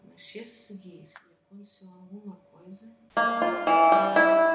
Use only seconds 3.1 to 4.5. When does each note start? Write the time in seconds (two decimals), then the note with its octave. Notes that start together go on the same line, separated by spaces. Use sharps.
3.17 A#3
3.42 F4
3.67 E3
3.92 G3
4.16 E4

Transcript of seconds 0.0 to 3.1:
mas se a seguir lhe aconteceu alguma coisa,